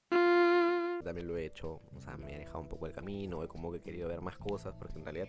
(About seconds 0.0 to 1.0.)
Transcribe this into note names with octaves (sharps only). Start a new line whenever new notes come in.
F4